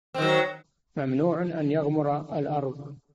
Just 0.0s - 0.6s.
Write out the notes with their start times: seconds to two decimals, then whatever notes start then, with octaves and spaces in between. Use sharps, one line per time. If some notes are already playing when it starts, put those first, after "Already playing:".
0.14 C4
0.18 D#3
0.22 F#3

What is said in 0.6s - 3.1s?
ممنوع أن يغمر الأرض